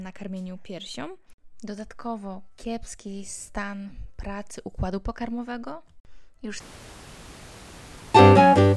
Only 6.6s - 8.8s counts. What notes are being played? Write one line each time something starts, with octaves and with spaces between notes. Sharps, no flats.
G2 C4 D4 G4 F#5 A5
F#3 C#4 G#5
G2 D4 G4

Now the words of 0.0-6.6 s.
na karmieniu piersią, Dodatkowo kiepski stan pracy układu pokarmowego. Już